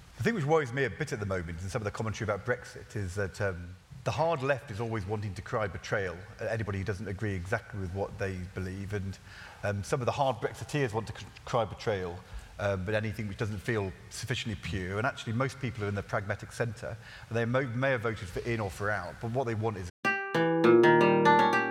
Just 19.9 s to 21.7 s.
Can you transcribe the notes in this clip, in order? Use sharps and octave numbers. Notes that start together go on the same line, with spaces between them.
G4
E3
A#2
D#3
G3
D4
C#4
G4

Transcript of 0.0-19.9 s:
The thing which worries me a bit at the moment in some of the commentary about Brexit is that um, the hard left is always wanting to cry betrayal at anybody who doesn't agree exactly with what they believe. And um, some of the hard Brexiteers want to cry betrayal, um, but anything which doesn't feel sufficiently pure. And actually, most people are in the pragmatic centre. They mo- may have voted for in or for out, but what they want is